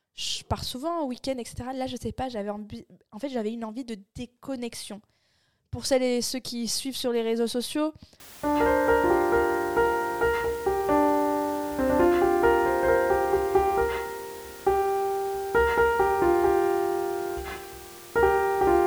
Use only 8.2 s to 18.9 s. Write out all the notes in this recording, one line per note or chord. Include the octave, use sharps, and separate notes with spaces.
D4
A#4
C5
A#4
F4
G4
A#4
A#4
A#4
A#4
G4
D4
C4
D4
F4
G4
A#4
C5
C5
A#4
G4
G4
G4
A#4
G4
A#4
A#4
G4
F4
G4
A#4
G4
G4
F4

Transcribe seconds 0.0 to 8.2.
je pars souvent en week-end, etc. Là, je sais pas, j'avais en fait, j'avais une envie de déconnexion. Pour celles et ceux qui suivent sur les réseaux sociaux,